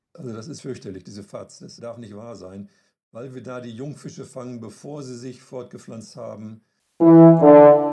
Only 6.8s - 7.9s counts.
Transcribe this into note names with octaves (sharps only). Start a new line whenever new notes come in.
E3
D3